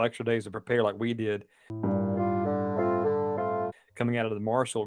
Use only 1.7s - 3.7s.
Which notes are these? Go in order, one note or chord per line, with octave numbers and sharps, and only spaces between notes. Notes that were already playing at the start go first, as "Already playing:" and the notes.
Already playing: A2
G2 A#2
G3 D4 F4
D3
A3 C4 F4
D3
A3 C4 F4